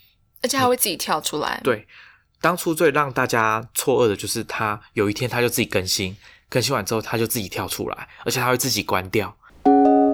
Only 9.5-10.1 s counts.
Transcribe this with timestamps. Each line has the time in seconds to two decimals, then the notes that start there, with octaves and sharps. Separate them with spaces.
9.66 C#4 G#4 F#5
9.85 D#5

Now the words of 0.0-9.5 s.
而且还会自己跳出来。对，当初最让大家错愕的就是它有一天它就自己更新，更新完之后它就自己跳出来，而且它会自己关掉，